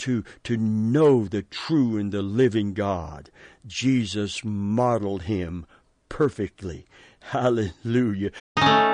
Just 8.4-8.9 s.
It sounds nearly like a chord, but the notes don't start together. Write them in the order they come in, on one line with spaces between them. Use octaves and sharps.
D#4 C#4 A3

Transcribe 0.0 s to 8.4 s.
to, to know the true and the living God, Jesus modeled him perfectly. Hallelujah.